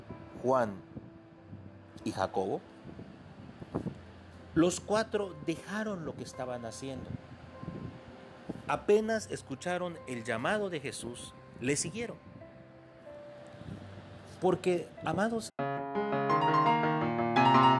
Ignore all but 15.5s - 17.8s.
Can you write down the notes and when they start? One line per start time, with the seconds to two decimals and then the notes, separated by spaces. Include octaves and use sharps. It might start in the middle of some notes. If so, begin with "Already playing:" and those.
15.59 C#3
15.77 C#3
15.95 G#3
16.12 C#3
16.30 D#3 C6
16.41 A#5
16.48 D#3
16.54 C6
16.66 A#3 A#5
16.83 D#3
17.01 A#2
17.18 A#2
17.36 C3 G#5
17.45 A#5
17.54 C3 C6
17.63 A#5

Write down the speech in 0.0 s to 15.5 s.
Juan y Jacobo, los cuatro dejaron lo que estaban haciendo. Apenas escucharon el llamado de Jesús, le siguieron. Porque, amados